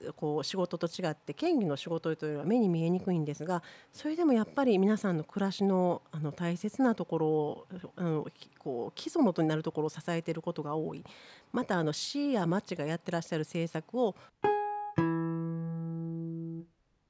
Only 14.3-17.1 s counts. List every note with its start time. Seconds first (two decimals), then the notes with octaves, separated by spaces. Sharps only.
14.44 G#4
14.98 E3